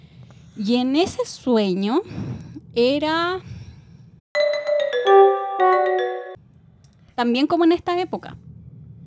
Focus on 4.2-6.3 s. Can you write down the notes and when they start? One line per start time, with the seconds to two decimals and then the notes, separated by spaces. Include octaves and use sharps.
4.35 D5
4.40 D#5
4.53 D#5
4.67 D5
4.80 C#5
4.93 B4
5.06 G4 C5
5.59 F#4 C#5
5.73 D5
5.86 C#5
5.99 B4